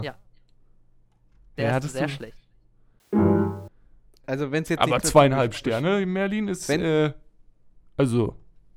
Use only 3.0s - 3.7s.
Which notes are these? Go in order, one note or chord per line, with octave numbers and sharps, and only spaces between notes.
G2 E3 F3 G#3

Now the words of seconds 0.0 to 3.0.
Ja. Ja, Der ist hattest sehr du- schlecht.